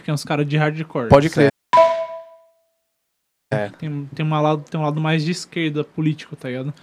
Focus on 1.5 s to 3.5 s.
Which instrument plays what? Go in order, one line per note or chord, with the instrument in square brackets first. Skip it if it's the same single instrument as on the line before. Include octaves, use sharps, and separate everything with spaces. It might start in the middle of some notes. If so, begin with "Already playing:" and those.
[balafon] E5 B5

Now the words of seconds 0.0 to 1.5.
que é uns caras de hardcore. Pode crer.